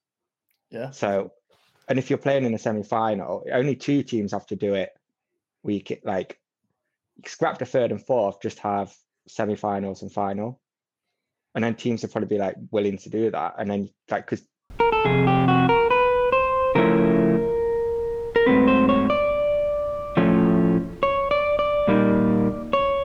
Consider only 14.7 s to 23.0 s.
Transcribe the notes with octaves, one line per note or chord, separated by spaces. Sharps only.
A#4
A4
F2 C3 G#4
G4
F#4
A#4
B4
C5
C#3 F3 A3 C#4 E4 A#4
A#4
G#2 D#3 F#3 A3 C4 B4
C5
C#5
D5
A2 F3 A3 C#4
C#5
D5
D5
A#2 G3 A#3 D#4
C#5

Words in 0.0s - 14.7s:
Yeah. So, and if you're playing in a semi final, only two teams have to do it week. Like scrap the third and fourth, just have semi finals and final, and then teams will probably be like willing to do that, and then like because